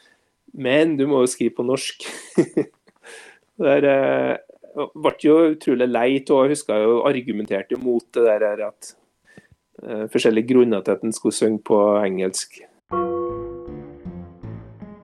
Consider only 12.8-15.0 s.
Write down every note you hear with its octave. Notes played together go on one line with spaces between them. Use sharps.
F#2 F4 B4 F5 A5 C#6
G#1 G#2
D2 D3
F2 F3
A1 A2
G#3